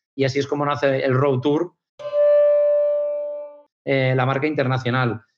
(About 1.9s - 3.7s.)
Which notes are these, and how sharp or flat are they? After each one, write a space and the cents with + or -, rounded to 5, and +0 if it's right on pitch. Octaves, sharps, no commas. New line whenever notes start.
D4 +0 C5 -15